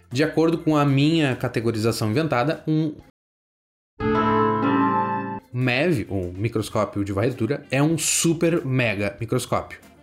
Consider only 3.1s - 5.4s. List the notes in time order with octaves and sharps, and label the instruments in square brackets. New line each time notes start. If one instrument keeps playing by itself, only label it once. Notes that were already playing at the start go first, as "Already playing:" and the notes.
[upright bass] A2 C#3 [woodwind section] D4 A4 [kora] G#4
[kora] C4 E4
[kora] G3 C4 [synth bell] C#4 [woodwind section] A5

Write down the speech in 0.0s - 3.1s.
De acordo com a minha categorização inventada, um